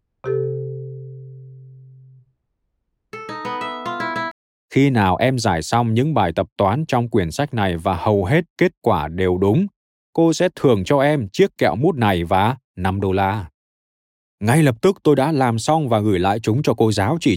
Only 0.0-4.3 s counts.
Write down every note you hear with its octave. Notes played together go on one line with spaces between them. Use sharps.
C3 G4 A4
A4
D#4
B3
E5
F4
E4
E4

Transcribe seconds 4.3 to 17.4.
khi nào em giải xong những bài tập toán trong quyển sách này và hầu hết kết quả đều đúng, cô sẽ thưởng cho em chiếc kẹo mút này và 5 đô la. Ngay lập tức tôi đã làm xong và gửi lại chúng cho cô giáo chỉ